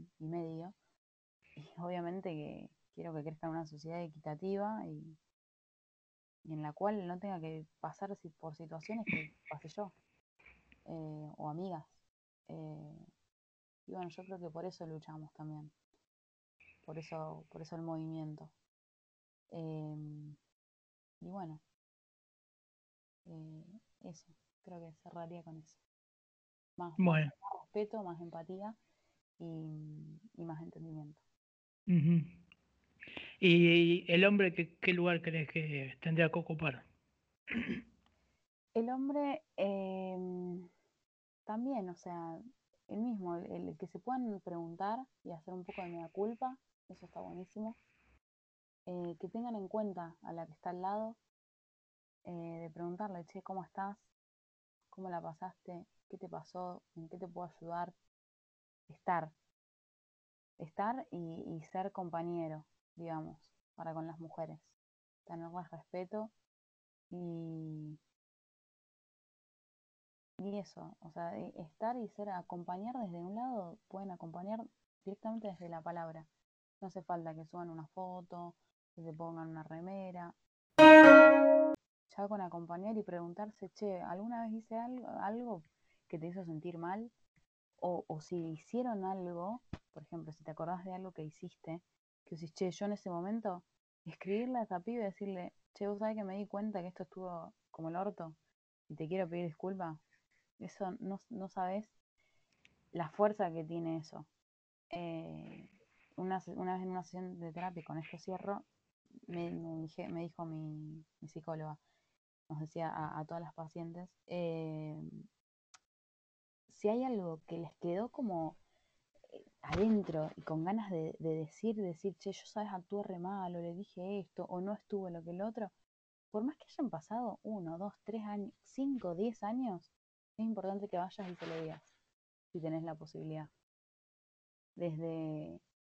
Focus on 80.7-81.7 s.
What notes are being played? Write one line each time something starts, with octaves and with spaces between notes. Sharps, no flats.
D#4
C#4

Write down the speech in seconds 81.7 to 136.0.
Ya con acompañar y preguntarse, che, ¿alguna vez hice algo, algo que te hizo sentir mal? O, o si hicieron algo, por ejemplo, si te acordás de algo que hiciste, que decís, che, yo en ese momento, escribirle a esa pibe y decirle, che, vos sabés que me di cuenta que esto estuvo como el orto y te quiero pedir disculpas, eso no, no sabes la fuerza que tiene eso. Eh, una, una, vez en una sesión de terapia, con esto cierro, me, me, dijo mi, psicóloga, nos decía a, todas las pacientes, eh, si hay algo que les quedó como adentro y con ganas de, de, decir, decir, che, yo sabes, actué re mal, o le dije esto, o no estuvo lo que el otro, por más que hayan pasado uno, dos, tres años, cinco, diez años, es importante que vayas y te lo digas, si tenés la posibilidad. Desde